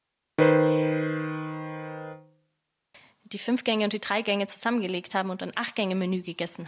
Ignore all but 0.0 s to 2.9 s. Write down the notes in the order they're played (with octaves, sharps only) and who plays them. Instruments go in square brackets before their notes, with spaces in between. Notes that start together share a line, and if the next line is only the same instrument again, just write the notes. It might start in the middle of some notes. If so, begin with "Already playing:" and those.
[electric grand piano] D#3 B4 C5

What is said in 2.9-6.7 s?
die fünf Gänge und die drei Gänge zusammengelegt haben und ein acht Gänge Menü gegessen